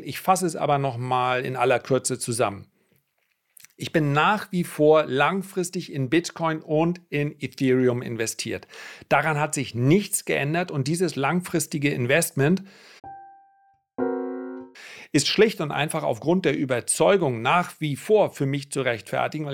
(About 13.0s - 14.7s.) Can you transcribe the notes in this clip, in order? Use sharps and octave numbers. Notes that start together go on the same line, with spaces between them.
G5
C4 F#4 A#4 B4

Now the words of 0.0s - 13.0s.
Ich fasse es aber nochmal in aller Kürze zusammen. Ich bin nach wie vor langfristig in Bitcoin und in Ethereum investiert. Daran hat sich nichts geändert und dieses langfristige Investment